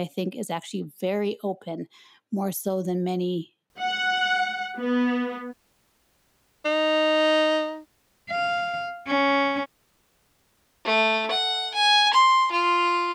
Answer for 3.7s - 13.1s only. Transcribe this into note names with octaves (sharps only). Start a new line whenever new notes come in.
F#5
B3
D#4
F5
C#4
A3
F#5
G#5
C6
F4